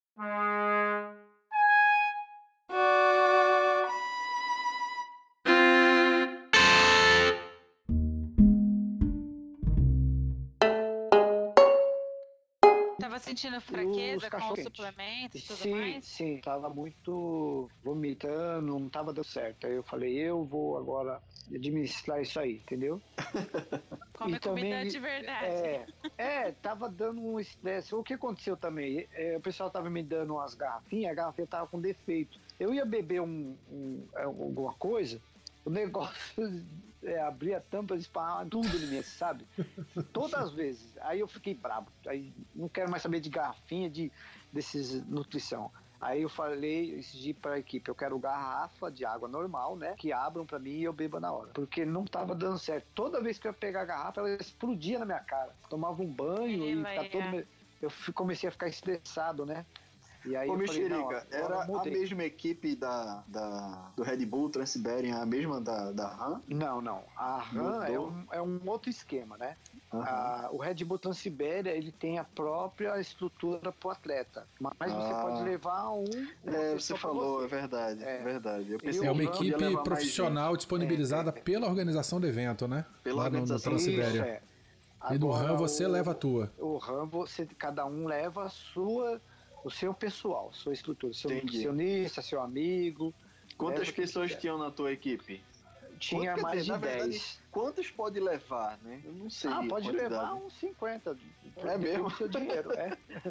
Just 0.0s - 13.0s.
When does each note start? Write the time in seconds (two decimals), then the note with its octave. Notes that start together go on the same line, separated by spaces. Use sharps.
0.20 G#3
1.54 G#5
2.71 F#4 D5
3.87 B5
5.45 C4 F4
6.54 A4 C5
7.89 D#2
8.38 G#3 B3
9.01 D4
9.63 A1 D#3
9.77 C2
10.62 A3
11.12 G#3
11.57 C#5
12.63 G#4